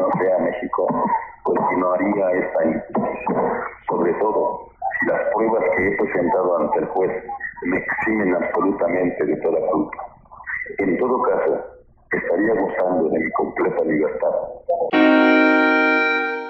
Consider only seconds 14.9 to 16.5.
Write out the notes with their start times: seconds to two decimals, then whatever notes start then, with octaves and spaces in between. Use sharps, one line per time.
14.93 C4 D#4 F#4 A#4 G5